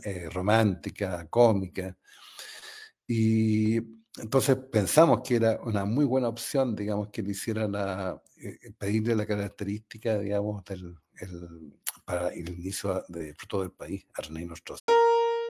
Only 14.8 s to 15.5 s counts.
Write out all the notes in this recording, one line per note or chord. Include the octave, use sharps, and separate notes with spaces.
A#4